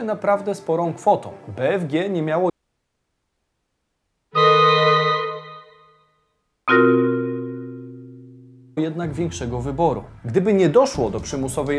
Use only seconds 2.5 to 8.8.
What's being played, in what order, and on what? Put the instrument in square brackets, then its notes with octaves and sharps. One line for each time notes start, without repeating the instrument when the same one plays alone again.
[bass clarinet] D#3 [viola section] A4 B4 D#5 [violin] C6 B6 [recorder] D#6
[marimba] B2 C4 F4 F#4 A#4 A#6